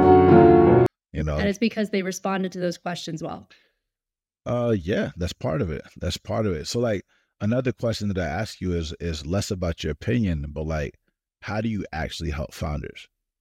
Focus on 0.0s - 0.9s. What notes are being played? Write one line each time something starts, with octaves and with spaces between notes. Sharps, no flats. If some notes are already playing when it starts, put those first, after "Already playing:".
Already playing: F#2 D3 F#3 F#4
D#2 D3 F#3 F4
B2 F#3